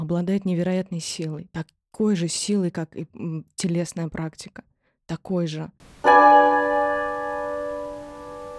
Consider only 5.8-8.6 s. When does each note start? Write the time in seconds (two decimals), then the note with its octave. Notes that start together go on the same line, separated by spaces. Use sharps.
6.04 D4 B4 D5 G#5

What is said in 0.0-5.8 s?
обладает невероятной силой, такой же силой, как и телесная практика такой же.